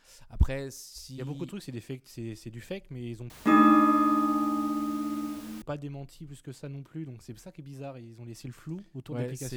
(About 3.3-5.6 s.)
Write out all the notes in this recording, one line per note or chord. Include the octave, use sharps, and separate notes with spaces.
A3 D4 D#4 D#6